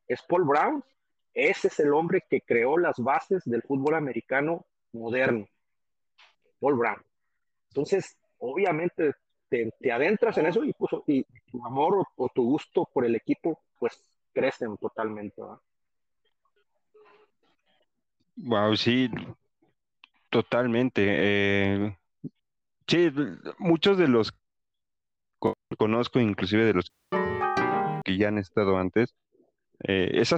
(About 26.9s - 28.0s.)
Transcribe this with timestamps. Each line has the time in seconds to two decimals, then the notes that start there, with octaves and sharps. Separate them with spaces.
27.12 F#3 G#3 F#4 A4 D5 B5 A#6
27.25 F2 A2
27.41 G5 G#5 D6 D#6 G6
27.57 B2 D#3 F#3 G4
27.71 G3 G#3 A#3
27.86 D#3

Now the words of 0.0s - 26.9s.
es Paul Brown, ese es el hombre que creó las bases del fútbol americano moderno, Paul Brown. Entonces, obviamente, te, adentras en eso y, pues, y tu amor o, tu gusto por el equipo, pues, crecen totalmente. Wow, sí, totalmente. Eh, sí, muchos de los conozco, inclusive de los